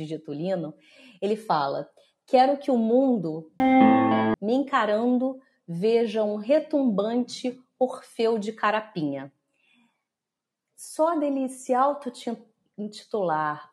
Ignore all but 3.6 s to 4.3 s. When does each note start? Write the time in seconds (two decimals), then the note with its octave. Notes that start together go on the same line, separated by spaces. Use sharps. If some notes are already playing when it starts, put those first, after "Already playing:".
Already playing: C4
3.81 A2
4.11 E4